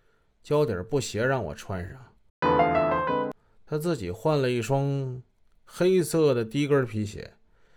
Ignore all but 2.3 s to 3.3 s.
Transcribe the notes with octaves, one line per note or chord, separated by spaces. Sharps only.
F1 E2 D3 F3 B4
F5
E5
C5
D3 G#3 C4 B4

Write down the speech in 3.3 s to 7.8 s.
他自己换了一双黑色的低跟皮鞋。